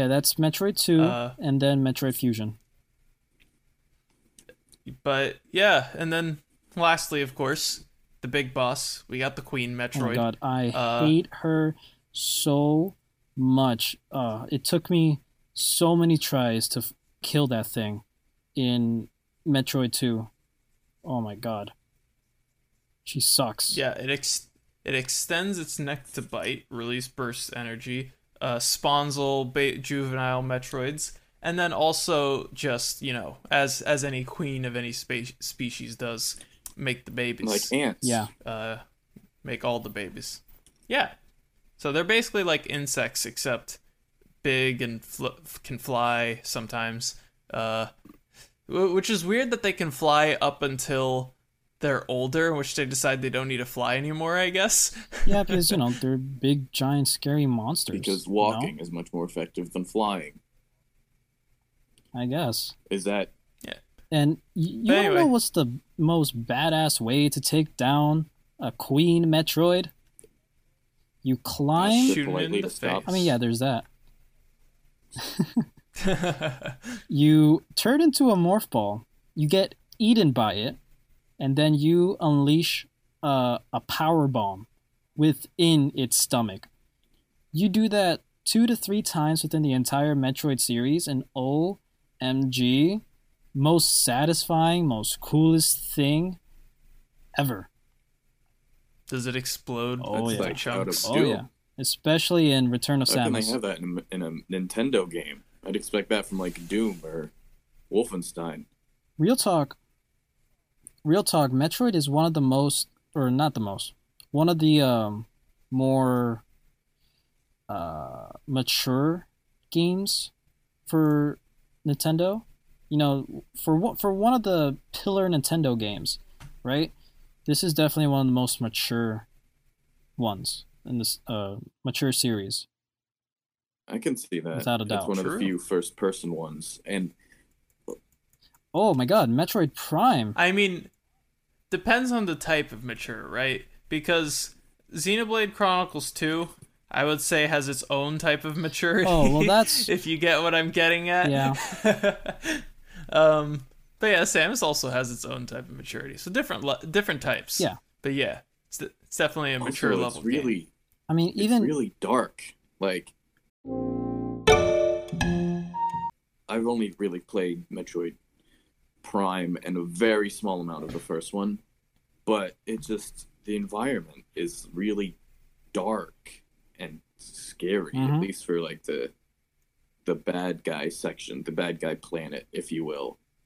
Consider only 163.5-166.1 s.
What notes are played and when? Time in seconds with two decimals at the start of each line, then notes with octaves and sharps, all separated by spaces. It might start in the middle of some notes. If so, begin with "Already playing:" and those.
163.66 A#1 C4
164.48 F4 A4 D5 D#5 F#5 D6
165.21 F3 G#5
165.75 A#5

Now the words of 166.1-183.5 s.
I've only really played Metroid Prime and a very small amount of the first one, but it just the environment is really dark and scary. Mhm. At least for like the the bad guy section, the bad guy planet, if you will.